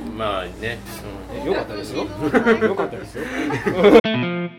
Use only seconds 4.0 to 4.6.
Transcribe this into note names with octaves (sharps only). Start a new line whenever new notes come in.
A3
B2
F3